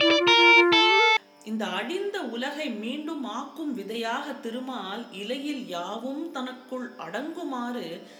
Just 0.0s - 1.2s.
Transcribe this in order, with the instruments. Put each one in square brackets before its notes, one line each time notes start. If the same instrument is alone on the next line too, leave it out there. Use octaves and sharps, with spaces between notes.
[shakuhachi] E4 [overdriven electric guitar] D5
[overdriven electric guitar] D5
[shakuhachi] F4
[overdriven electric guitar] A#4
[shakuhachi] F4
F4
[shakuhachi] E4 [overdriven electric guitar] A4
[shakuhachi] F4
G4
A#4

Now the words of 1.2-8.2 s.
இந்த அழிந்த உலகை மீண்டும் ஆக்கும் விதையாக திருமால் இலையில் யாவும் தனக்குள் அடங்குமாறு